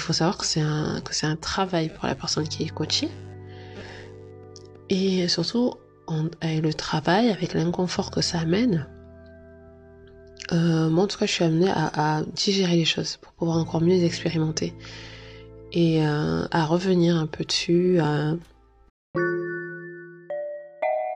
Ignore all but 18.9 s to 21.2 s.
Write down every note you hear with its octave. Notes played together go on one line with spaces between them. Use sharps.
E3 F4 F#6 A6
D5
D#5 E5 F#5